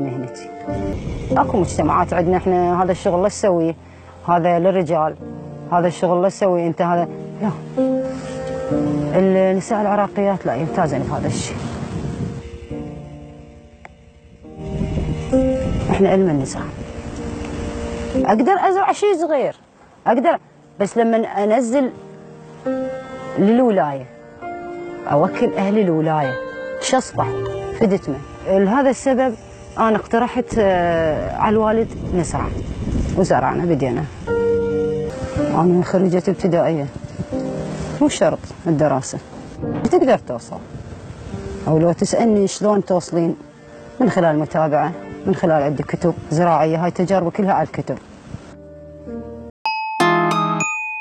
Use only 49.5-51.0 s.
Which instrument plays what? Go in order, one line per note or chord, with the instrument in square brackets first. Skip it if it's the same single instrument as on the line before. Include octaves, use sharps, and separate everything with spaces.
[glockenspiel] A5
[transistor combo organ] E3 G#3 D#4 [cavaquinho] F4
[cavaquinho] D#6
[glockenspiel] D#7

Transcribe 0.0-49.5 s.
مهنتي. أكو مجتمعات عندنا إحنا هذا الشغل لا تسويه هذا للرجال هذا الشغل لا تسويه أنت هذا لا. النساء العراقيات لا يمتازن بهذا الشيء. إحنا علم النساء. أقدر أزرع شيء صغير. أقدر. بس لما أنزل للولاية أوكل أهل الولاية. شصبح فدتمه لهذا السبب أنا اقترحت آه، على الوالد نزرع وزرعنا بدينا. أنا خريجة ابتدائية. مو شرط الدراسة. تقدر توصل. أو لو تسألني شلون توصلين من خلال متابعة. من خلال عندي كتب زراعية. هاي تجارب كلها على الكتب.